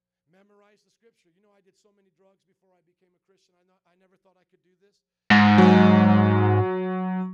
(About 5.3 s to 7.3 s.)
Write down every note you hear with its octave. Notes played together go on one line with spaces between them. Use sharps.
G#2
F#3